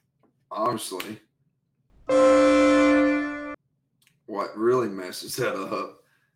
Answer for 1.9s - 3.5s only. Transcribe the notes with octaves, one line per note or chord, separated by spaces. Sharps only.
D4 F4 C5 E5